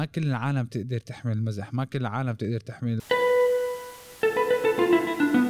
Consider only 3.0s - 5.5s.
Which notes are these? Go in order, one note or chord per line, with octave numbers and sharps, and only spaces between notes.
B4
A4
B4
B4
A4
F4
E4
E4
D4
B3